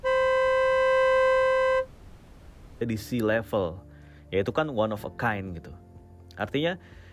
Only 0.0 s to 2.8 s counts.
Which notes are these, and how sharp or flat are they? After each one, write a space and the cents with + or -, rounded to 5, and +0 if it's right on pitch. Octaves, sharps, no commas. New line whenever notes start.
C5 +0 B5 +20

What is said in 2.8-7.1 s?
di C level yaitu kan one of a kind gitu artinya